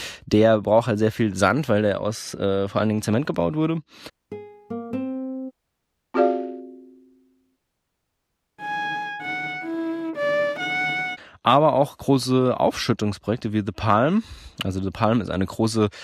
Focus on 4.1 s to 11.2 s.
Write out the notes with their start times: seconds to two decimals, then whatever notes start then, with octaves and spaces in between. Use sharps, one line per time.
4.32 G#4
4.70 A#3
4.93 C4
6.14 C4 F4 F#4 G#4 D5 F5
8.61 G#5
9.22 F#5
9.64 E4
10.17 D5
10.59 F#5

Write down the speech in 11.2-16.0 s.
aber auch große Aufschüttungsprojekte wie The Palm. Also The Palm ist eine große